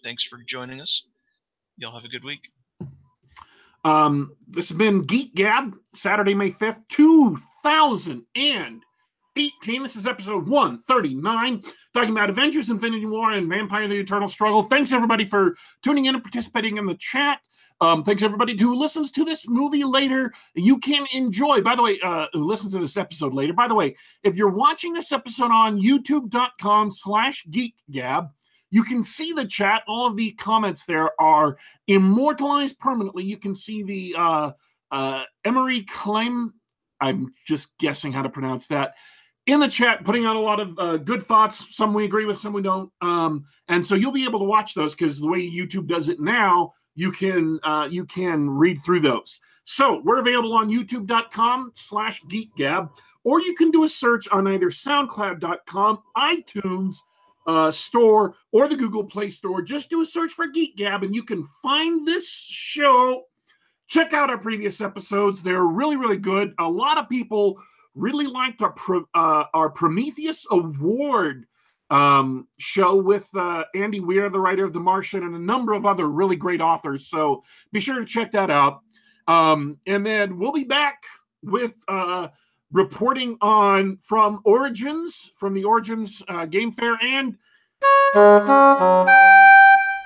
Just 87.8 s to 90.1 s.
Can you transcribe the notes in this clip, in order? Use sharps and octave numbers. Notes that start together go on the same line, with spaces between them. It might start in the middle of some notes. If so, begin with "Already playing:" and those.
C#5
G#3
C#4
F#3
G5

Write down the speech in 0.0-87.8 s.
Thanks for joining us. Y'all have a good week. Um, this has been Geek Gab, Saturday, May 5th, 2018. This is episode 139, talking about Avengers Infinity War and Vampire the Eternal Struggle. Thanks, everybody, for tuning in and participating in the chat. Um, thanks everybody who listens to this movie later. You can enjoy. By the way, uh, who listens to this episode later. By the way, if you're watching this episode on YouTube.com/slash GeekGab, you can see the chat. All of the comments there are immortalized permanently. You can see the uh, uh, Emery claim. I'm just guessing how to pronounce that in the chat, putting out a lot of uh, good thoughts. Some we agree with, some we don't. Um, and so you'll be able to watch those because the way YouTube does it now, you can uh, you can read through those. So we're available on youtube.com slash geekgab, or you can do a search on either soundcloud.com, iTunes uh, store, or the Google Play Store. Just do a search for Geek Gab and you can find this show. Check out our previous episodes. They're really, really good. A lot of people really liked our, uh, our Prometheus Award um, show with uh, Andy Weir, the writer of The Martian, and a number of other really great authors. So be sure to check that out. Um, and then we'll be back with uh, reporting on from Origins, from the Origins uh, Game Fair, and